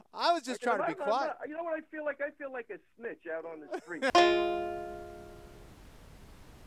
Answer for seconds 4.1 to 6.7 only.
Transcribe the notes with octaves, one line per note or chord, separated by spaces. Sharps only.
G#3 F4